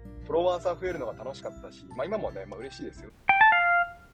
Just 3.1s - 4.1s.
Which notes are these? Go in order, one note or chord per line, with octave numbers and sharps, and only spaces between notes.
G5
A5
F5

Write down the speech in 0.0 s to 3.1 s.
フォロワーさん増えるのが楽しかったし、まあ今もね、まあ嬉しいですよ。